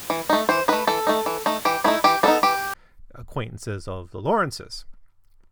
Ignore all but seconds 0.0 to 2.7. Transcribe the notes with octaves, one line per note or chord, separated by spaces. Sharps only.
E3
A3 D#4
E3 C5
A3 D#4 B4
E3 A4
A3 D#4
E3
A3 D#4
E3 G4
A3 D#4 E4
E3 G4
G3 B3 D#4 A4
E3 G4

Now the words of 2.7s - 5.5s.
acquaintances of the Lawrences.